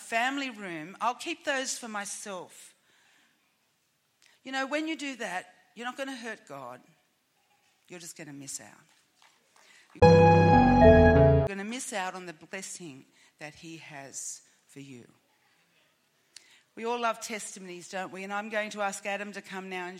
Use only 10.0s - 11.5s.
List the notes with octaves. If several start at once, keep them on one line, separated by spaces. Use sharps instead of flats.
G2 E3 F3 B4 G#5
F#1 B3 G5
E2 A4 E5
C#3 B4 C#5 E5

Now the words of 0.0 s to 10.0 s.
family room. I'll keep those for myself. You know, when you do that, you're not going to hurt God, you're just going to miss out. You're